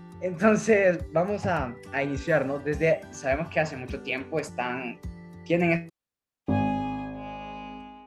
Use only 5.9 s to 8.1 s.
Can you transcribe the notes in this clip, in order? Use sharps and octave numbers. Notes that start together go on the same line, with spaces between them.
G#1 G#4 G#5
G#3